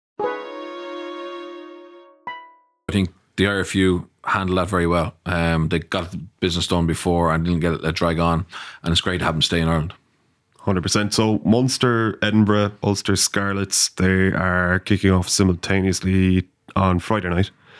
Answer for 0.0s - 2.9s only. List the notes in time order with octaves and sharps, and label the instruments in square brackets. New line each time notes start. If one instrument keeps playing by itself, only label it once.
[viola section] D#4 F4 C#5 [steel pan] G#4 B4
[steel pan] B5